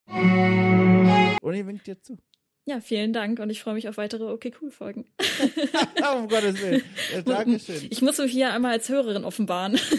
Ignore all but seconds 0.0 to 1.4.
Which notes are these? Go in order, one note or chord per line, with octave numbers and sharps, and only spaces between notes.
A2 F#3 F#4
G#4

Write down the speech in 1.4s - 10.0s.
Und ich wink dir zu. Ja, vielen Dank und ich freue mich auf weitere Okay Cool Folgen. um Gottes Willen. Ja, Dankeschön. Ich muss mich hier einmal als Hörerin offenbaren.